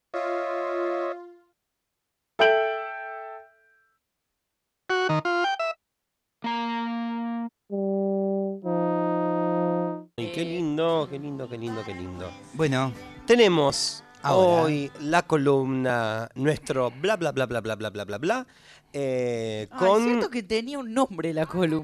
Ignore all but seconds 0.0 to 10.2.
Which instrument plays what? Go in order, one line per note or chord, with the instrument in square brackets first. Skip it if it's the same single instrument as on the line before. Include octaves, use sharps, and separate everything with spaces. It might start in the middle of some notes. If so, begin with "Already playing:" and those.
[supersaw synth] F4 [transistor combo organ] C#5 D#5 E5
[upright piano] A4 E5 G5 G6 D7 F#7
[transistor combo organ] F#4
D#3
F4
G5
E5
[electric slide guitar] A#3 A#5
[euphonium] G3
[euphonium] F3 [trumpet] D#4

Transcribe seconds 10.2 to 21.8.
Ay, qué lindo, qué lindo, qué lindo, qué lindo. Bueno, Tenemos Ahora. hoy la columna, nuestro bla bla bla bla bla bla bla bla bla. Es cierto que tenía un nombre la columna.